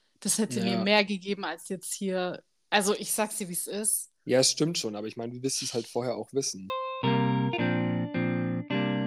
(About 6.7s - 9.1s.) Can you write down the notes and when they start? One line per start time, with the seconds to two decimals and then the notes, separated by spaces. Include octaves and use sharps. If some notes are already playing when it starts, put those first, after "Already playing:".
Already playing: C5
7.03 C3 G3 A#3 A#4
7.53 F4
7.58 A#2 F3 C4 D4
8.14 A#2 F3 C4
8.70 C3 G3 A#3 D4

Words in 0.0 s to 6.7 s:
Das hätte mir Ja. mehr gegeben als jetzt hier. Also ich sag's dir, wie es ist. Ja, es stimmt schon, aber ich meine, du es halt vorher auch wissen?